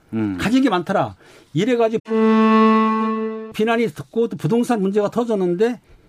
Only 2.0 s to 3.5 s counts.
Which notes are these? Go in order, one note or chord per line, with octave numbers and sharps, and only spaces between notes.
A3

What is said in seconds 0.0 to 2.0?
음. 가진 게 많더라. 이래가지고